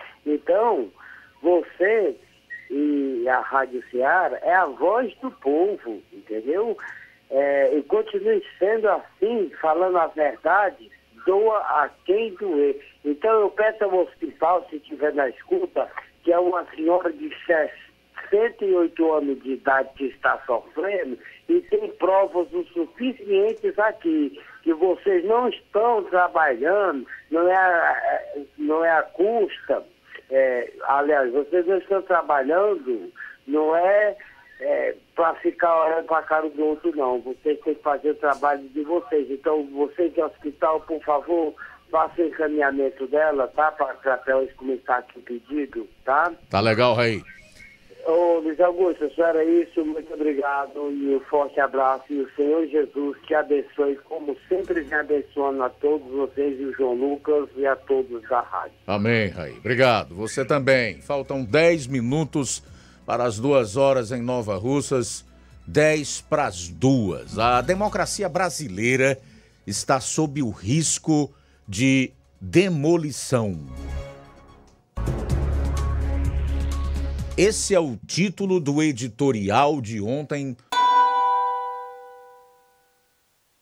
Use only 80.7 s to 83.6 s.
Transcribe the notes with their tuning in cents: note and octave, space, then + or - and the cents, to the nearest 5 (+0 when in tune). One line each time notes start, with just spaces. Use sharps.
B4 +0 G5 +0